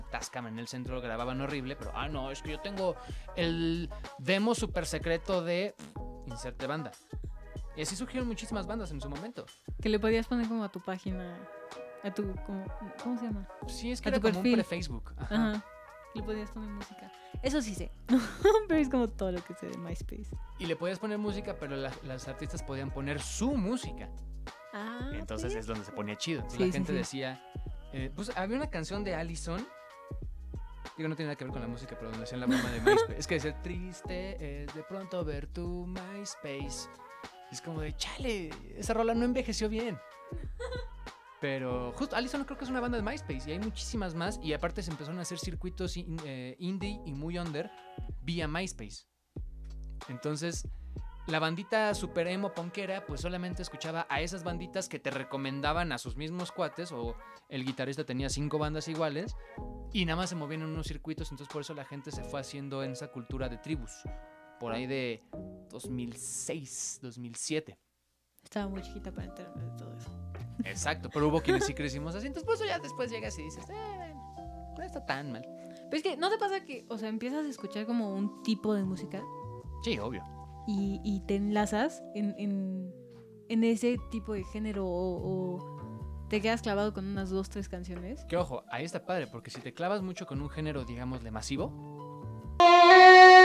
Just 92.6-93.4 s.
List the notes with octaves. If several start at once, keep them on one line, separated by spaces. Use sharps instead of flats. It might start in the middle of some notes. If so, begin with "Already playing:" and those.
Already playing: F4
F#4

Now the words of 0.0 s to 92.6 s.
tascama en el centro grababan horrible, pero ah, no, es que yo tengo el demo super secreto de inserte banda. Y así surgieron muchísimas bandas en su momento. Que le podías poner como a tu página, a tu, como, ¿cómo se llama? Sí, es que A era tu como un perfil. pre-Facebook. Ajá. Ajá. Le podías poner música. Eso sí sé. pero es como todo lo que sé de MySpace. Y le podías poner música, pero la- las artistas podían poner su música. Ah. Entonces ¿sí? es donde se ponía chido. Entonces Sí, la gente sí. decía, eh, pues había una canción de Allison Digo, no tiene nada que ver con la música, pero donde hacían la broma de MySpace. es que decir triste es de pronto ver tu MySpace. Y es como de, chale, esa rola no envejeció bien. Pero justo, Allison creo que es una banda de MySpace y hay muchísimas más. Y aparte se empezaron a hacer circuitos eh, indie y muy under vía MySpace. Entonces, la bandita super emo punkera, pues solamente escuchaba a esas banditas que te recomendaban a sus mismos cuates, o el guitarrista tenía cinco bandas iguales, y nada más se movían en unos circuitos, entonces por eso la gente se fue haciendo en esa cultura de tribus, por ahí de 2006, 2007. Estaba muy chiquita para enterarme de todo eso. Exacto, pero hubo quienes sí crecimos así, entonces pues ya después llegas y dices, eh, no está tan mal. Pero es que, ¿no te pasa que, o sea, empiezas a escuchar como un tipo de música Sí, obvio. y, y te enlazas en, en, en ese tipo de género o, o te quedas clavado con unas dos, tres canciones? Que ojo, ahí está padre, porque si te clavas mucho con un género, digámosle, masivo,